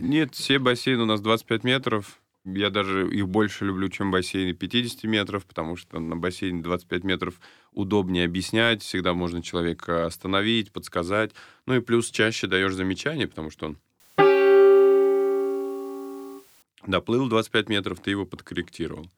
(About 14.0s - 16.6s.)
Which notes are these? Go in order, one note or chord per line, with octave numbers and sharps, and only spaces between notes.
C#4 G4